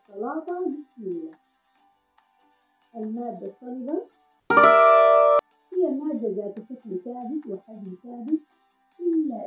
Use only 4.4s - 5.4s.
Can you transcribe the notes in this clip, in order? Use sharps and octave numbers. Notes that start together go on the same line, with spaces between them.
A#4
D5
E5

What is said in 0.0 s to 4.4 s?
السلاطة للسيولة المادة الصلبة